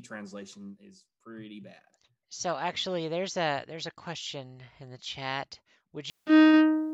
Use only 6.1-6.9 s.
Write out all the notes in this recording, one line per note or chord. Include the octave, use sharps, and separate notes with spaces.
D#4